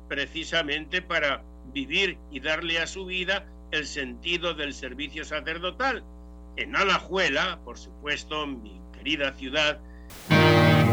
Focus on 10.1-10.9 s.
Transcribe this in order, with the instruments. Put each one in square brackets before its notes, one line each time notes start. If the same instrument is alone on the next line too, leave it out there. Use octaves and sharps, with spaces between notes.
[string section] G2 A#2 [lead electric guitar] D#3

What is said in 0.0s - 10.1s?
precisamente para vivir y darle a su vida el sentido del servicio sacerdotal. En Alajuela, por supuesto, mi querida ciudad,